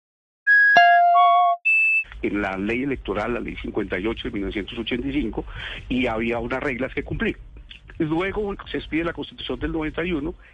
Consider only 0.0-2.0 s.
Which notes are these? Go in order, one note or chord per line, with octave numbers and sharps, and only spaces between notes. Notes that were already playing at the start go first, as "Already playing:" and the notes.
G#6
F5
C#6
E7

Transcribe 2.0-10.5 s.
en la ley electoral, la ley 58 de 1985, y había unas reglas que cumplir. Luego se expide la Constitución del 91